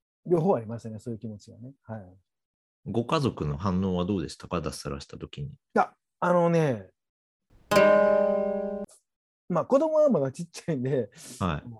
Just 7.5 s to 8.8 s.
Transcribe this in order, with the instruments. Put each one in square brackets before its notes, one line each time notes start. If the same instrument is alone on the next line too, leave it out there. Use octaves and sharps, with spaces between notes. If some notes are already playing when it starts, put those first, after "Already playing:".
[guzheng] G3 G#3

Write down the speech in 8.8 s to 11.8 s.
まあ子供はまだちっちゃいんで、はい。